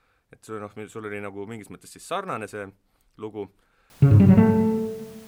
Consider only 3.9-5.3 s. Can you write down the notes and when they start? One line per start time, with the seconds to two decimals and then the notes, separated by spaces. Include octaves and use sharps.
4.02 C#3
4.11 G#2
4.20 G3
4.28 F#3
4.37 A3